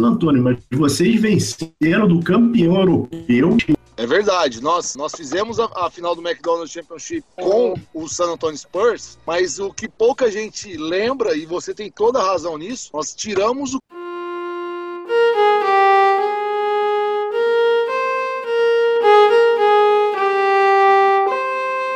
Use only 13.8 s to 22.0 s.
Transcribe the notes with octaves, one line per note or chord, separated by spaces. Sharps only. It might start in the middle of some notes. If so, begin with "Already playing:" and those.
F4
A#4
G#4
G4
G#4
A#4
C5
A#4
G#4
A#4
G#4
G4
C5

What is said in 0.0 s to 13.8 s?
Antônio, mas vocês venceram do campeão europeu é verdade. Nós, nós fizemos a, a, final do McDonald's Championship com o San Antonio Spurs, mas o que pouca gente lembra, e você tem toda a razão nisso, nós tiramos o